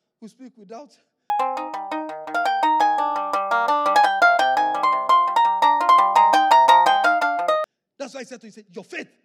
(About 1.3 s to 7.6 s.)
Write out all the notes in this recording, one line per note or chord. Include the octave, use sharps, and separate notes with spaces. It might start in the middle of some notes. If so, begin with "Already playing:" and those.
Already playing: G#5
C4
D#4
G3
D#4
D#3
D#3
F5
A#3 G5
D#4 A#5
D#3 G#5
D4
G3
G3
A#3
D4
G3
G#5
G3 G5
C3 F5
C3 G5
D#3 G#5
G3
C6
C3
F4 C6
G3
A#5
G3
D4 A#5
F4
C6
G3
G#3 A#5
D#4 G5
C3 A#5
F3 A#5
G#3 G5
D#4 F5
D4 F5
F3
D#5